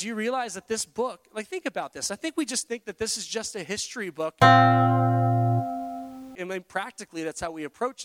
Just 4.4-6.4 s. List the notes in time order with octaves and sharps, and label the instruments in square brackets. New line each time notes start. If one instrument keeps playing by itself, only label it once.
[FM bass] A#2 [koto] C4 [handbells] F5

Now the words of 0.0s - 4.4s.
do you realize that this book, like, think about this. I think we just think that this is just a history book,